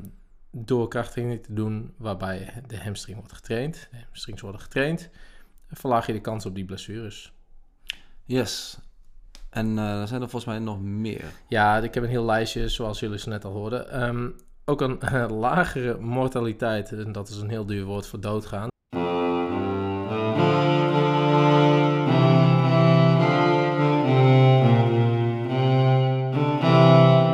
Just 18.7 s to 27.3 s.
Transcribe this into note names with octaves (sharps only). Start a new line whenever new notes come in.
F2
G2
A2
D3 F3
D3 F3
C3 E3
C3 E3
D3 F3
D3
C3
A#2
A#2
C3
D3
C3 E3